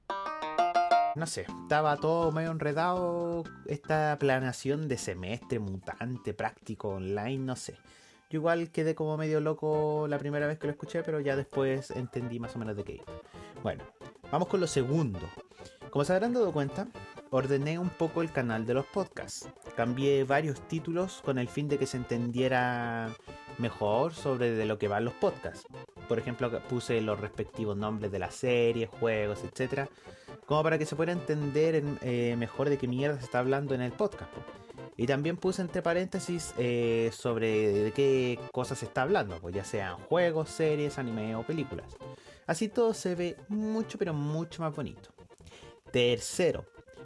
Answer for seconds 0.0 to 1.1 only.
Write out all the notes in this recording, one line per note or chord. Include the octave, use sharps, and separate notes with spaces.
G3
D#4
D#3
F3 F5
F3 F5
D#3 F5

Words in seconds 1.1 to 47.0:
no sé, estaba todo medio enredado esta planeación de semestre mutante, práctico, online, no sé. Yo igual quedé como medio loco la primera vez que lo escuché, pero ya después entendí más o menos de qué iba. Bueno, vamos con lo segundo. Como se habrán dado cuenta, ordené un poco el canal de los podcasts. Cambié varios títulos con el fin de que se entendiera mejor sobre de lo que van los podcasts. Por ejemplo, puse los respectivos nombres de las series, juegos, etc. Como para que se pueda entender eh, mejor de qué mierda se está hablando en el podcast. Y también puse entre paréntesis eh, sobre de qué cosas se está hablando, pues ya sean juegos, series, anime o películas. Así todo se ve mucho pero mucho más bonito. Tercero,